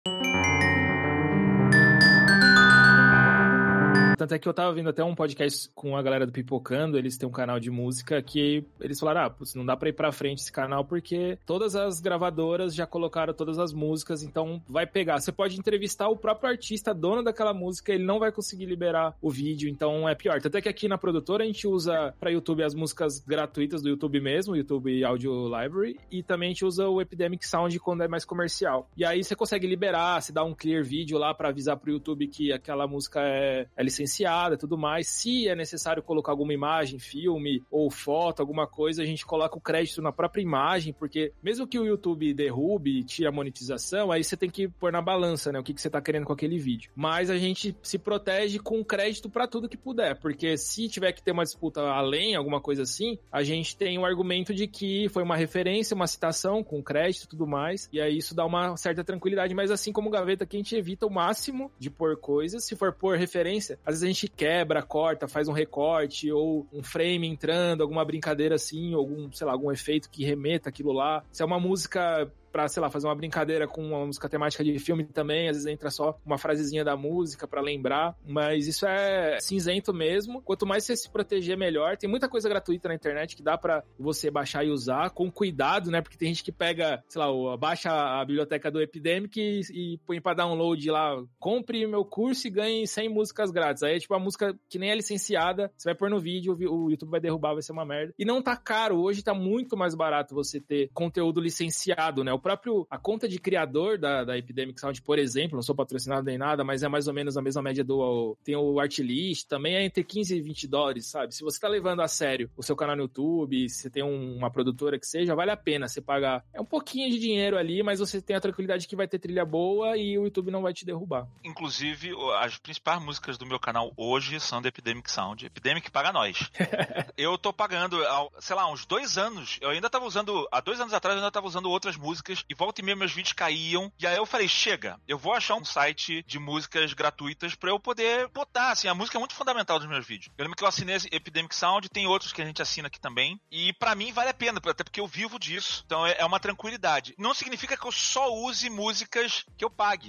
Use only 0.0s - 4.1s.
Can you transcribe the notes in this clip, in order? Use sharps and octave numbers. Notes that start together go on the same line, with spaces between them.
F#3 F#7
C4 D7
F#2
D3 C7
F#3 A#6
C4
F#2
D3
D#3
G3
C2
C3
D#3 A6
G3
C2 A6
C3
G3 G6
C4 F#6
C2 D#6
C3 F#6
G3 G6
C4
C2
C3
G3
C4
G2
D3
G3 A6